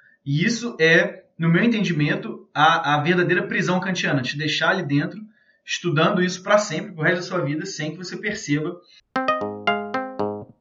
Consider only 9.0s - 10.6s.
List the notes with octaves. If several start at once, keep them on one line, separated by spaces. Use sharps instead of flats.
C4
D#5
G#2
G#3 F5
C4
G#2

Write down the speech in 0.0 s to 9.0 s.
E isso é, no meu entendimento, a, a verdadeira prisão kantiana. Te deixar ali dentro, estudando isso para sempre, pro resto da sua vida, sem que você perceba